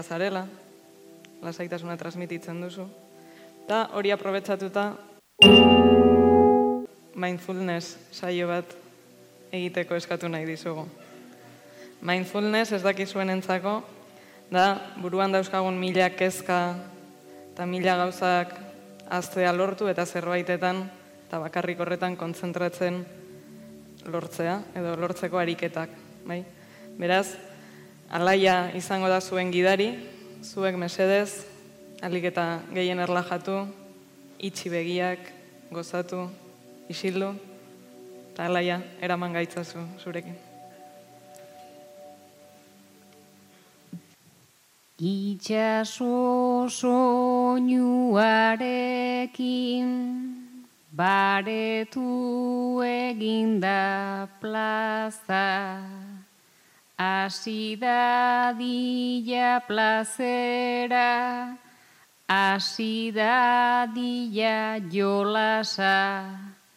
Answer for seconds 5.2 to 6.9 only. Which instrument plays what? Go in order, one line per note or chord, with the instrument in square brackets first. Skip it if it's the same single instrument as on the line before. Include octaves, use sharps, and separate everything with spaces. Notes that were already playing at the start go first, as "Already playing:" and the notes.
[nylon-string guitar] F2 G3 A#3 [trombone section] B3 G#4 [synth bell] F7